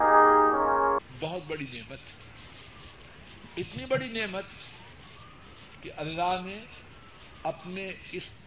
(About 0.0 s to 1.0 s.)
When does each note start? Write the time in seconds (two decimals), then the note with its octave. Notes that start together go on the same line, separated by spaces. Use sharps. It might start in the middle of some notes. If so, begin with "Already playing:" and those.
Already playing: A#3 D#4 G4 G#4
0.50 A#3 C#4 F4 G#4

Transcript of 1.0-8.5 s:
بہت بڑی نعمت اتنی بڑی نعمت کہ اللہ نے اپنے اس